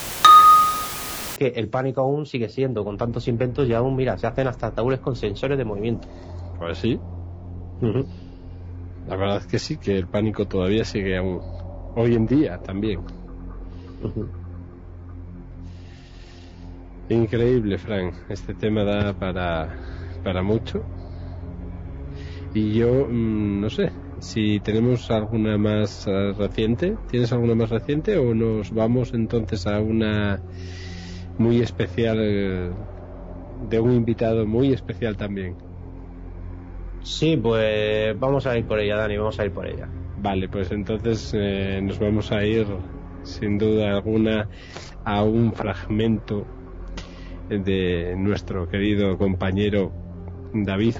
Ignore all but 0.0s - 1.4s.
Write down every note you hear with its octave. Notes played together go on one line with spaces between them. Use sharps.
D#6